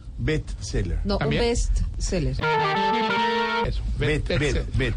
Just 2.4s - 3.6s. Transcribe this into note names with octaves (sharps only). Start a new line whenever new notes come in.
D#3 A#4
A4
D#3 G4
G3 A4
A#3
A3
G3 A#4
A3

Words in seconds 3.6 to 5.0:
Eso. Bet, bet, bestseller. bet.